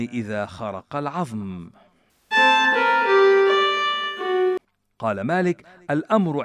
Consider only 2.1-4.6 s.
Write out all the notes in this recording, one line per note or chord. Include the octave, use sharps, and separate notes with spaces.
C4 A5
A#4 B4
G4
D5
F#4